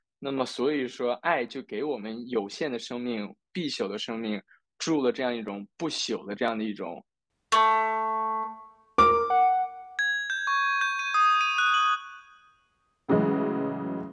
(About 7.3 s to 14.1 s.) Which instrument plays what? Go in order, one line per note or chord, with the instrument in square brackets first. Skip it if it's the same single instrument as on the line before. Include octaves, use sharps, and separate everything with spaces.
[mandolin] A3
[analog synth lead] A#4 [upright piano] D6
[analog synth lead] F#5
[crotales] G#6
G6
C#6
G6
D#7
D#6
D#7
F#6
F#7
[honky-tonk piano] A2 C#3 E3 F#3 G#3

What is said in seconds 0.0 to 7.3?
那么，所以说，爱就给我们有限的生命、必朽的生命注入了这样一种不朽的这样的一种。